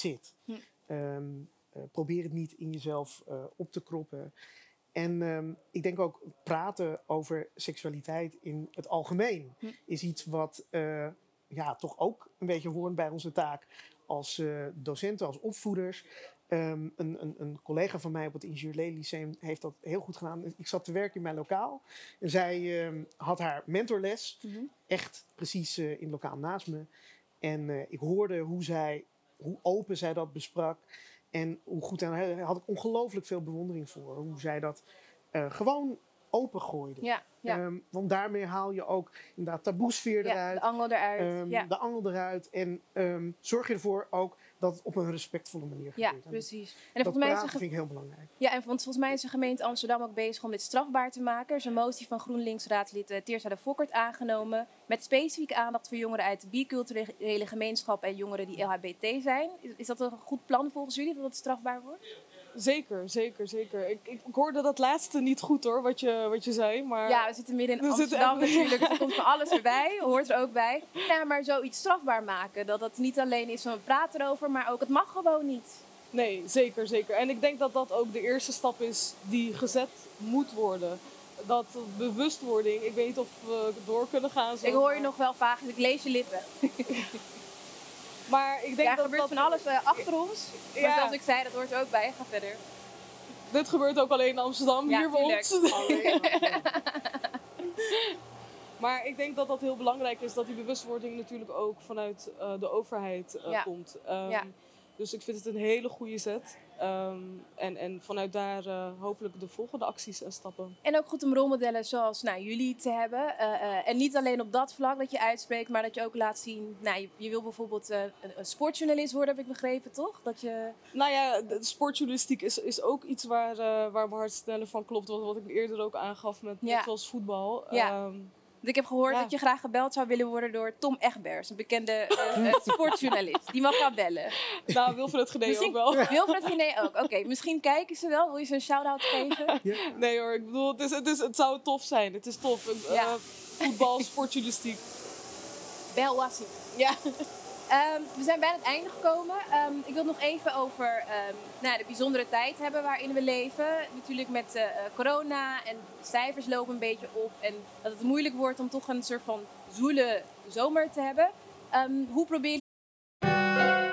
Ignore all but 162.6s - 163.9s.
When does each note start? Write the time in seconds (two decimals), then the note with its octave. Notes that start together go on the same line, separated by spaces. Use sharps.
163.23 G3 F#4
163.56 C5 F5 F#5 F6 F#6